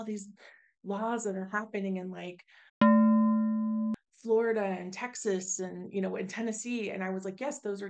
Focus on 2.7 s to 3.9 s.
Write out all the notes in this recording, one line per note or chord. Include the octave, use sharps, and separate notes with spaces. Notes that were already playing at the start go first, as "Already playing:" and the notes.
A3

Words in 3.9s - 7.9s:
Florida and Texas and you know in Tennessee and I was like yes those are